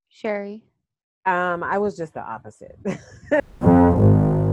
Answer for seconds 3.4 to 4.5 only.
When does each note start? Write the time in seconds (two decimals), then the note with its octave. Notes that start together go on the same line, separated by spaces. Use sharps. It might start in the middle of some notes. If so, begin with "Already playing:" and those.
3.64 F2
3.99 G#1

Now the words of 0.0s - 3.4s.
Cheri? Um i was just the opposite.